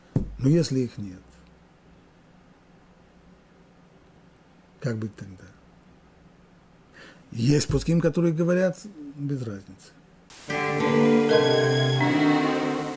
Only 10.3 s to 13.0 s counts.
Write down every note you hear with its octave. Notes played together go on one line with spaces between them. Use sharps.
D3 G4
D3 A#3 B4
C3 A3 A#4 D#5 C6 G#6
D#3 C4 D4 F#4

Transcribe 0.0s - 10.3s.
Но если их нет, как быть тогда? Есть пуским, которые говорят без разницы.